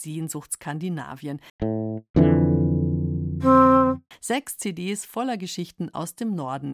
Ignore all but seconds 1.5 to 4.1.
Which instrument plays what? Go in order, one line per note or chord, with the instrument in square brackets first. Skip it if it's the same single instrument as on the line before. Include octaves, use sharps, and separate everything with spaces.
[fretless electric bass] A2
F2 D3 E3
[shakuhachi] C4